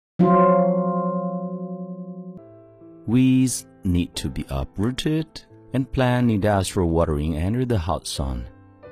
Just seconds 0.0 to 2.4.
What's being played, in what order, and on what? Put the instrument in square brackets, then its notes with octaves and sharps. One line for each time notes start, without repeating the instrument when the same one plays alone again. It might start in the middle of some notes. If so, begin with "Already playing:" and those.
[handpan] F3 F#3 F4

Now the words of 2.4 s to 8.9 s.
Weeds need to be uprooted and plant industrial watering under the hot sun.